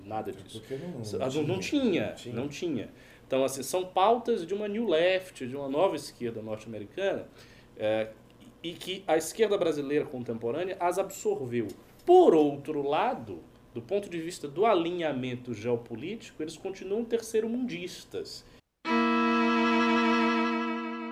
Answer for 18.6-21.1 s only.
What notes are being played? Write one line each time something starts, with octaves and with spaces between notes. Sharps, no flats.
A#3 E4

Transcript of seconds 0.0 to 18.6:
nada disso. Porque não, Ah, Não, não tinha, tinha. não tinha. Então, assim, são pautas de uma new left, de uma nova esquerda norte-americana, é, e que a esquerda brasileira contemporânea as absorveu. Por outro lado, do ponto de vista do alinhamento geopolítico, eles continuam terceiro-mundistas